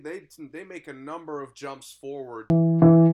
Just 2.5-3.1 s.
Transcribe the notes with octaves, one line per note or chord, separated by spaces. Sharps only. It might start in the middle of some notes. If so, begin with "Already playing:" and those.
Already playing: E3
E3